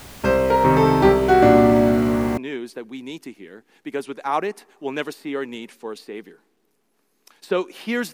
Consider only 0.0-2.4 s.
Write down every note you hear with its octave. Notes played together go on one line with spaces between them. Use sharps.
C2 C5
A#4
C3 D#3
A4
C2 G4
F#4
A#2 D4